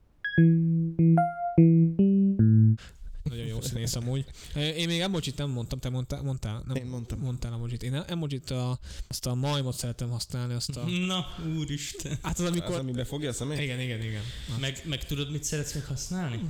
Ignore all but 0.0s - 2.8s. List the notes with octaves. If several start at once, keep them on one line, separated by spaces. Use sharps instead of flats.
G#6
E3
E3
F5
E3
G3
A2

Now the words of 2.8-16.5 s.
Nagyon jó színész amúgy. Én még emojit nem mondtam, te mondtál, mondtál, nem, Én mondtam. mondtál emojit. Én emojit a, azt a majmot szeretem használni, azt a... Na, úristen. Hát az, Az, amikor... ami befogja a szemét? Igen, igen, igen. Meg, meg tudod, mit szeretsz még használni?